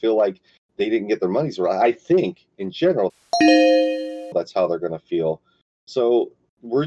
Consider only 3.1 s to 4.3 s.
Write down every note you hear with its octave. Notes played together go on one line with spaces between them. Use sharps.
F5
D#4
C5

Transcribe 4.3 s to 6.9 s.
that's how they're going to feel. So we're